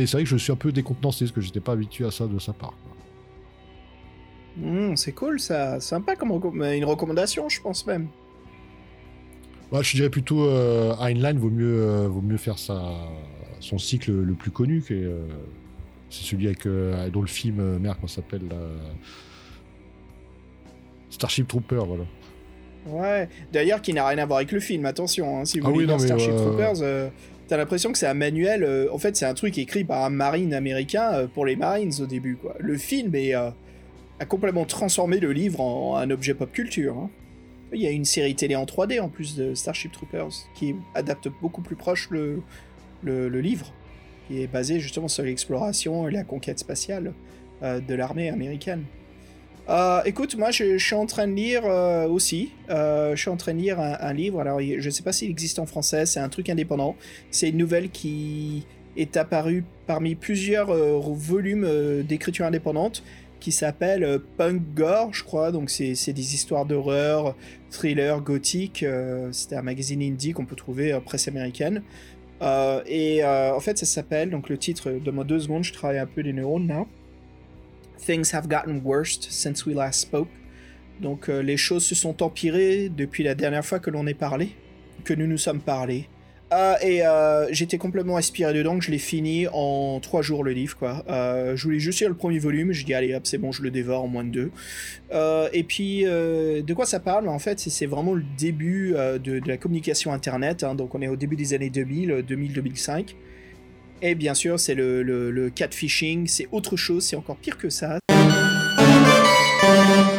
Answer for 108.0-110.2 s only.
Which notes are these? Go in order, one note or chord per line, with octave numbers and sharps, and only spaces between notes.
D#3 G3
F#6
D3 A3 C#4
C5 D5 D6
B5 C#7
G3 D5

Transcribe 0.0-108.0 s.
c'est vrai que je suis un peu décontenancé parce que j'étais pas habitué à ça de sa part. Hmm, c'est cool, ça. Sympa comme une recommandation, je pense même. Bah, je dirais plutôt euh, Heinlein vaut mieux, euh, vaut mieux faire sa, son cycle le plus connu. Euh, c'est celui avec, dont le film, merde, comment s'appelle Starship Trooper, voilà. Ouais, d'ailleurs, qui n'a rien à voir avec le film, attention. Hein, si vous ah voulez Starship Troopers, t'as l'impression que c'est un manuel. en fait, c'est un truc écrit par un marine américain pour les Marines au début. Quoi. Le film est, a complètement transformé le livre en, un objet pop culture. Hein. Il y a une série télé en 3D en plus de Starship Troopers qui adapte beaucoup plus proche le, le, livre, qui est basé justement sur l'exploration et la conquête spatiale euh, de l'armée américaine. Euh, écoute, moi je, suis en train de lire euh, aussi. je suis en train de lire un, livre. Alors je ne sais pas s'il existe en français. C'est un truc indépendant. C'est une nouvelle qui est apparue parmi plusieurs volumes d'écriture indépendante qui s'appelle euh, Punk Gore, je crois. Donc c'est des histoires d'horreur, thriller, gothique. Euh, c'est un magazine indie qu'on peut trouver en presse américaine. Euh, et en fait, ça s'appelle, donc le titre, de moi deux secondes, je travaille un peu les neurones là. Things have gotten worse since we last spoke. Donc les choses se sont empirées depuis la dernière fois que l'on est parlé, que nous nous sommes parlé. Euh, et euh, j'étais complètement inspiré dedans, je l'ai fini en trois jours le livre. Euh, je voulais juste lire le premier volume, je dis allez hop c'est bon je le dévore en moins de deux. et puis de quoi ça parle? En fait c'est vraiment le début de, la communication internet, hein. donc on est au début des années 2000, 2000-2005. Et bien sûr, c'est le, le, le, catfishing, c'est autre chose, c'est encore pire que ça.